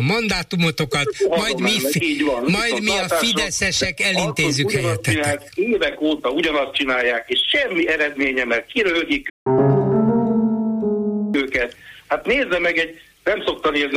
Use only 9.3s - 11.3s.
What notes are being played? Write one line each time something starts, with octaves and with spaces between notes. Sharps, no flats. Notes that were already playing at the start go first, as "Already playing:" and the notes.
C3
C#3
G3
G3
A3
A#3
A3
G#3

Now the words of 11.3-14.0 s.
őket. Hát nézze meg egy, nem szokta nézni